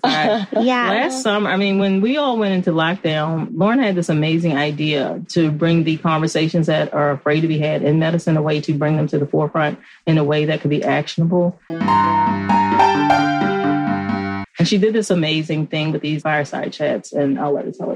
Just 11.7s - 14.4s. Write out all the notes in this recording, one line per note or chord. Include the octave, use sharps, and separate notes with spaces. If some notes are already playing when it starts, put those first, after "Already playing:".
Already playing: E3
G2
A#5 C6
E3
G2
G2 G#5 A#5
G3
G5 A5
D3
F5 G5
D3
G3
D3
G2
G2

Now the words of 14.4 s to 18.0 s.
And she did this amazing thing with these fireside chats, and I'll let her tell